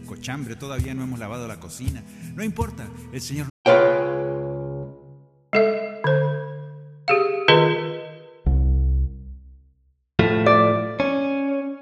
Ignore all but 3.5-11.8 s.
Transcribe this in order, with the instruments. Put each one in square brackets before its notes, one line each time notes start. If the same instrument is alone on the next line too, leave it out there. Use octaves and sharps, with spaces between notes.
[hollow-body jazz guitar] C#2 G#3 F4 B4 C#5 G5
[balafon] G#3 A4 E5
D3 C5
G4 G#4 F5
D#3 F4 G#4 A#4 B4 D#5
[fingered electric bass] C2
[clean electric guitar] A2 F3 A3
[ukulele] D5
[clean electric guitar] C#4